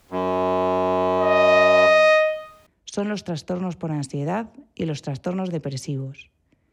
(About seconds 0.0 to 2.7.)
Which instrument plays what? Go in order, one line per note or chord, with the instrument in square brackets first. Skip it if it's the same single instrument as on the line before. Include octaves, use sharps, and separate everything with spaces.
[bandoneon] F#2
[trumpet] D#5